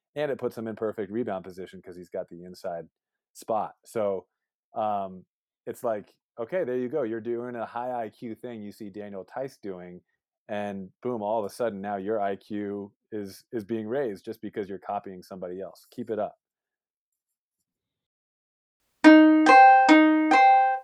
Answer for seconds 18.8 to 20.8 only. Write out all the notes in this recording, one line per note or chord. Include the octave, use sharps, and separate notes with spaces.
D#4
C5 G5
D#4
C5 G5